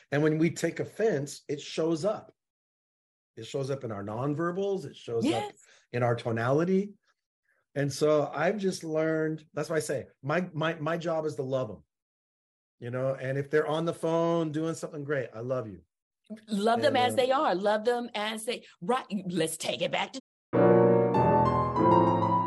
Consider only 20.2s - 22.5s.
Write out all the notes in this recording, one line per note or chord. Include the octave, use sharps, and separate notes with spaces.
B2 F#3 A#3 D4 F4
E2 B2 G#3 A5
C6
A2 F3 A3 C4 B5
A#5
A#5
B5